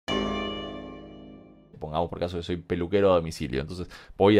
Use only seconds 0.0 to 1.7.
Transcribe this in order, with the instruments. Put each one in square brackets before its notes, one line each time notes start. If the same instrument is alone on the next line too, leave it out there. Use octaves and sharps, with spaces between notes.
[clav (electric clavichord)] G#1 F2 [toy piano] G4 E5 [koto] D5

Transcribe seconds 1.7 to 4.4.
pongamos por caso que soy peluquero a domicilio, entonces voy